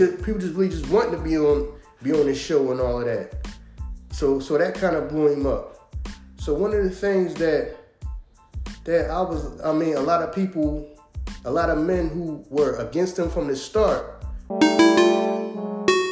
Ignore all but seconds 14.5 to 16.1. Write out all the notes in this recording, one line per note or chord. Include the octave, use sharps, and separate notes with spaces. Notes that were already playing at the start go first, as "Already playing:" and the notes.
Already playing: G3 A3
D#4
E4
F4
F#3 G#3
F#4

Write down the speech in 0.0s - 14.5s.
just people just really just wanting to be on be on the show and all of that. So so that kind of blew him up. So one of the things that that I was I mean a lot of people a lot of men who were against him from the start